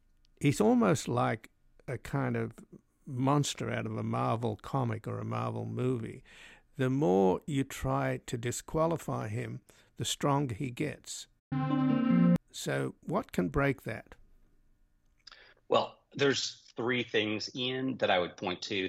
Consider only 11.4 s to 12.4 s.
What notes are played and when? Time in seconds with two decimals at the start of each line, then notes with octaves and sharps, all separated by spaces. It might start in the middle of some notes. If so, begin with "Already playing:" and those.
11.52 D3 C4
11.70 D4
11.77 C4
11.90 A#3
12.03 C4
12.10 F3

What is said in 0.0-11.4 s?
he's almost like a kind of monster out of a Marvel comic or a Marvel movie. The more you try to disqualify him, the stronger he gets.